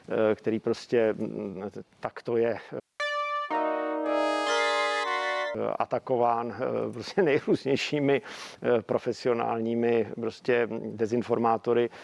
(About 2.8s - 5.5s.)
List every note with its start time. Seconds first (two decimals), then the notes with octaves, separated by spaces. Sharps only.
3.00 D5
3.50 A#3 D#4 F#4 D5 E5
4.06 G#4 D5 E5
4.46 D4 A#4 C6 A6 B6
5.06 F#4